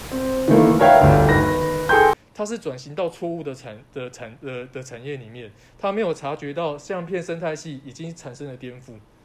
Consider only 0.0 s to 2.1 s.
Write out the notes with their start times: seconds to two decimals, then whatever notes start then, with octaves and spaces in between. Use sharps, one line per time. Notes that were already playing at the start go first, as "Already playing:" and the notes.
0.12 C4
0.48 D#3 E3 A3 A#3
0.79 A#4 B4 C#5 E5 F5 G5
1.01 G1 D2
1.29 D#3 B4 A#6
1.89 G#4 A4 G5 C6 G6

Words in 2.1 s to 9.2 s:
它是转型到错误的产的产呃的产业里面，它没有察觉到相片生态系已经产生了颠覆。